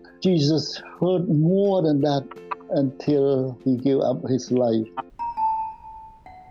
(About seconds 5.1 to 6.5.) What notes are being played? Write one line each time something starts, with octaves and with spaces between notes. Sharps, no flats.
A#5
A5
F#5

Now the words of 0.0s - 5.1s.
Jesus heard more than that until he gave up his life